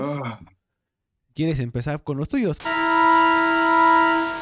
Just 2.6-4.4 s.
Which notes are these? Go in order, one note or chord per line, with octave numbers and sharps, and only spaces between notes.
E4 A#5 B5 F6